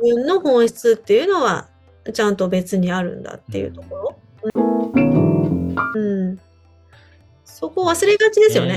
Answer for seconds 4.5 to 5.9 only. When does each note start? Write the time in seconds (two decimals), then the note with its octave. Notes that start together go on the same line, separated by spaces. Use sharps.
4.55 A3 B3 E4 A#4 G#5
4.94 C#2 B2 D#3 C#5 D7 E7
5.14 G#2 D3 E3 F#3
5.51 F1
5.77 D6 F6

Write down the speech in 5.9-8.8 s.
うん。そこ忘れがちですよね。